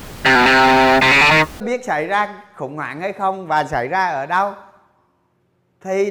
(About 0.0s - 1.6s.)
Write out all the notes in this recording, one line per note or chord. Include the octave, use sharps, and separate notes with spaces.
C3
B2
C3
C3
C#3
D3
D#3